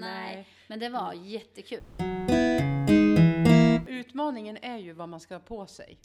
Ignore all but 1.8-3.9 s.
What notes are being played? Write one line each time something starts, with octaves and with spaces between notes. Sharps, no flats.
F#3
B3 E4
C#3
G#3 D#4
E3
A#3 E4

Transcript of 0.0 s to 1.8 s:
Nej. Men det var jättekul.